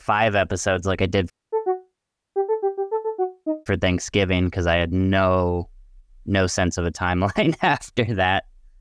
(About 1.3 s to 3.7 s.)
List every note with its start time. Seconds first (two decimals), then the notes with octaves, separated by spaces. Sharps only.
1.52 A4
1.66 F#4
2.36 G4
2.49 A4
2.62 G4
2.77 G4
2.91 A4
3.04 A4
3.18 F#4
3.46 D#4